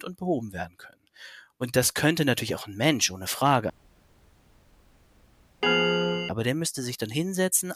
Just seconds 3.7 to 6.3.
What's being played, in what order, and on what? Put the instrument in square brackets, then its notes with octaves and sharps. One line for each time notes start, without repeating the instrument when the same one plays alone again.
[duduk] F3 [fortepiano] B3 G#5 [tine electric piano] G#4 F6 [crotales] C7 F7 F#7